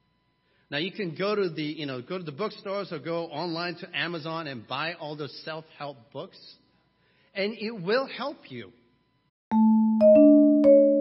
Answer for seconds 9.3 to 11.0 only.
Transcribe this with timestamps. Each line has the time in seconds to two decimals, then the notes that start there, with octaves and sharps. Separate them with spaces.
9.52 A3
10.01 D#5
10.16 D4
10.64 C#5